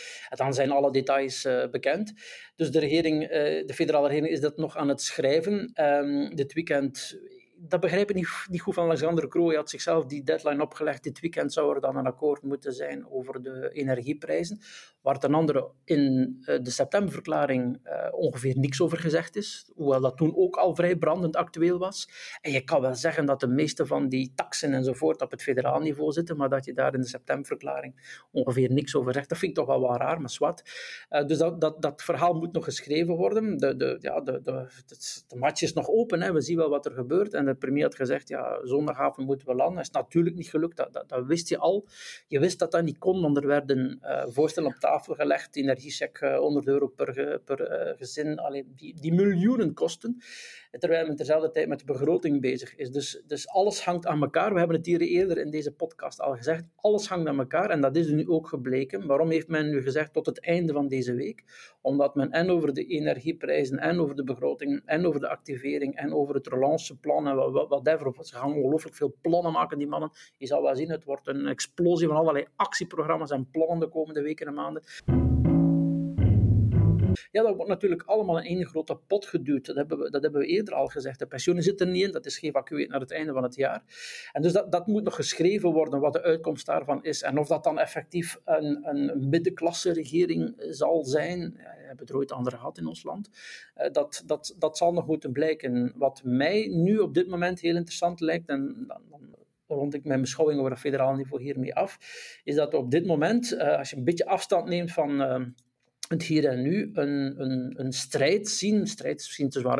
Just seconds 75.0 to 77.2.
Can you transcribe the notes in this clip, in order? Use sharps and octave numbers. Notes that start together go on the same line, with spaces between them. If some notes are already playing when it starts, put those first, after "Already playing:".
D#1 C3 B3
E3 B3 C#4
A#1 F2 G#2
G#1 E2 D#3 E3
G1 F#2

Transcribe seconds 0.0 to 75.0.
En dan zijn alle details bekend. Dus de regering, de federale regering is dat nog aan het schrijven. Um, dit weekend dat begrijp ik niet, niet goed van Alexander Kroo. Hij had zichzelf die deadline opgelegd. Dit weekend zou er dan een akkoord moeten zijn over de energieprijzen. Waar ten andere in eh, de septemberverklaring uh, ongeveer niks over gezegd is. Hoewel dat toen ook al vrij brandend actueel was. En je kan wel zeggen dat de meeste van die taxen enzovoort op het federaal niveau zitten. Maar dat je daar in de septemberverklaring ongeveer niks over zegt. Dat vind ik toch wel wel raar, maar zwart. Uh, dus dat, dat, dat verhaal moet nog geschreven worden. De, de, ja, de, de, de match is nog open. Hè. We zien wel wat er gebeurt. En de premier had gezegd, ja, zondagavond moeten we landen. Dat is natuurlijk niet gelukt, dat, dat, wist je al. Je wist dat dat niet kon, want er werden uh, voorstellen op tafel gelegd, energiecheck uh, 100 euro per, per uh, gezin, alleen die, die miljoenen kosten, terwijl men terzelfde tijd met de begroting bezig is. Dus, dus alles hangt aan elkaar. We hebben het hier eerder in deze podcast al gezegd, alles hangt aan elkaar en dat is nu ook gebleken. Waarom heeft men nu gezegd tot het einde van deze week? Omdat men en over de energieprijzen, en over de begroting, en over de activering, en over het relanceplan en whatever. Ze gaan ongelooflijk veel plannen maken, die mannen. Je zal wel zien, het wordt een explosie van allerlei actieprogramma's en plannen de komende weken en maanden.